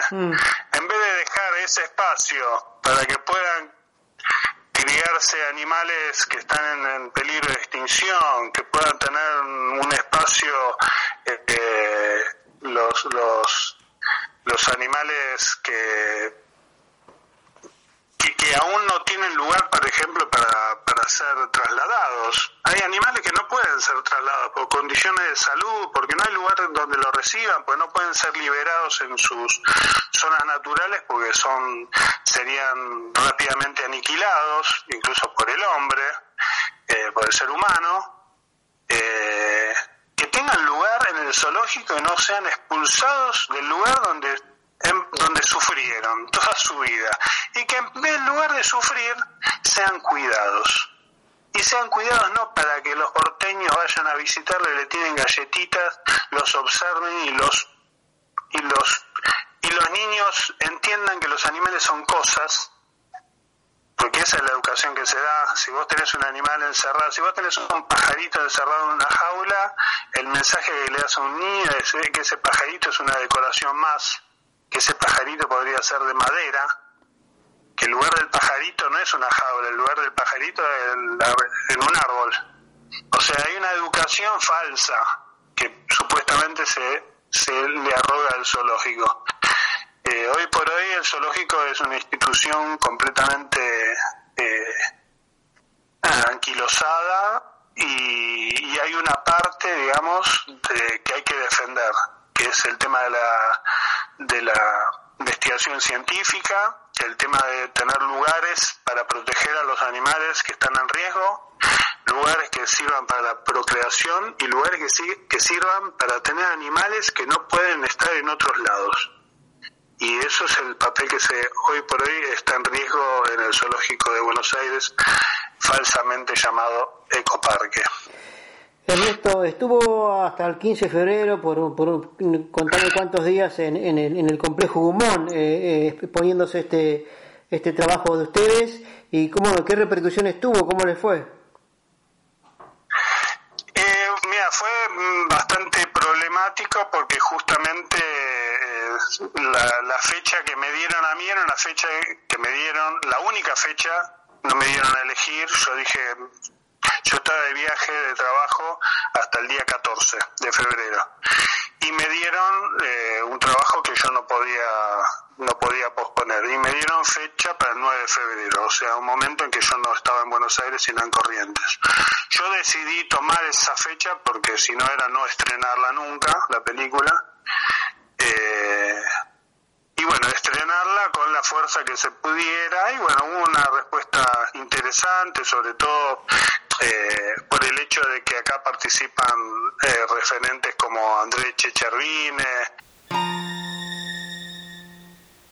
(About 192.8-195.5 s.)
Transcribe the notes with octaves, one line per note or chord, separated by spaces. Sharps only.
F3 A#5 A6 A#6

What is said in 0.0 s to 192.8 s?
Mm. En vez de dejar ese espacio para que puedan criarse animales que están en, peligro de extinción, que puedan tener un espacio, eh, eh, los, los, los animales que que aún no tienen lugar, por ejemplo, para, para ser trasladados. Hay animales que no pueden ser trasladados por condiciones de salud, porque no hay lugar donde lo reciban, pues no pueden ser liberados en sus zonas naturales porque son serían rápidamente aniquilados, incluso por el hombre, eh, por el ser humano. Eh, que tengan lugar en el zoológico y no sean expulsados del lugar donde donde sufrieron toda su vida y que en lugar de sufrir sean cuidados y sean cuidados no para que los porteños vayan a visitarlo y le tienen galletitas, los observen y los y los y los niños entiendan que los animales son cosas porque esa es la educación que se da. Si vos tenés un animal encerrado, si vos tenés un pajarito encerrado en una jaula, el mensaje que le das a un niño es que ese pajarito es una decoración más que ese pajarito podría ser de madera, que el lugar del pajarito no es una jaula, el lugar del pajarito es en un árbol. O sea, hay una educación falsa que supuestamente se, se le arroga al zoológico. Eh, hoy por hoy el zoológico es una institución completamente eh, anquilosada y, y, hay una parte, digamos, de, que hay que defender que es el tema de la, de la investigación científica, el tema de tener lugares para proteger a los animales que están en riesgo, lugares que sirvan para la procreación y lugares que, que sirvan para tener animales que no pueden estar en otros lados. Y eso es el papel que se hoy por hoy está en riesgo en el zoológico de Buenos Aires, falsamente llamado ecoparque. Ernesto, estuvo hasta el 15 de febrero, por, por contarme cuántos días en, en, el, en el complejo Gumón, eh, eh, poniéndose este, este trabajo de ustedes y cómo, qué repercusiones tuvo, cómo les fue. Eh, mira, fue bastante problemático porque justamente la, la fecha que me dieron a mí era una fecha que me dieron, la única fecha, no me dieron a elegir, yo dije yo estaba de viaje de trabajo hasta el día 14 de febrero y me dieron eh, un trabajo que yo no podía no podía posponer y me dieron fecha para el 9 de febrero, o sea, un momento en que yo no estaba en Buenos Aires sino en Corrientes. Yo decidí tomar esa fecha porque si no era no estrenarla nunca, la película. Eh, bueno, estrenarla con la fuerza que se pudiera y bueno, hubo una respuesta interesante, sobre todo eh, por el hecho de que acá participan eh, referentes como Andrés Checharvine,